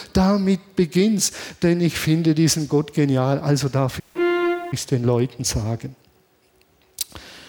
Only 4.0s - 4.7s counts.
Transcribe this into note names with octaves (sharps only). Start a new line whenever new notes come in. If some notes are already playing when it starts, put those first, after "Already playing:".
F4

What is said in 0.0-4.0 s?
Damit beginnt's. Denn ich finde diesen Gott genial, also darf